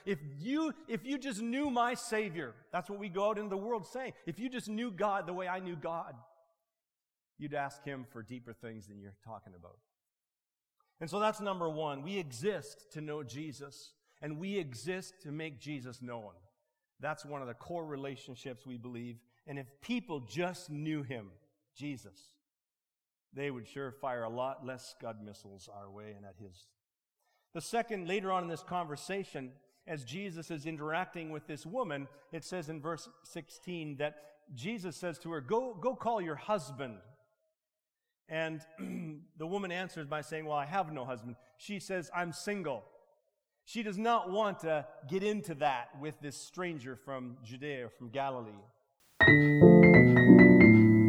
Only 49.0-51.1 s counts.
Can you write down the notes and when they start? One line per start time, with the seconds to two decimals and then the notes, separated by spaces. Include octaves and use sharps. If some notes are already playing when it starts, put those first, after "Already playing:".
49.21 A#6
49.27 D3 B6
49.61 F3 A3
49.83 C7
49.94 B2 B6
50.16 A#6
50.27 F#3 B3 D4 F4
50.39 B6
50.60 A2 C7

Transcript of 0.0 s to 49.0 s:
If you, if you just knew my Savior, that's what we go out into the world saying. If you just knew God the way I knew God, you'd ask Him for deeper things than you're talking about. And so that's number one. We exist to know Jesus, and we exist to make Jesus known. That's one of the core relationships we believe. And if people just knew Him, Jesus, they would sure fire a lot less Scud missiles our way and at his. The second, later on in this conversation, as Jesus is interacting with this woman, it says in verse 16 that Jesus says to her, Go, go call your husband. And the woman answers by saying, Well, I have no husband. She says, I'm single. She does not want to get into that with this stranger from Judea, from Galilee.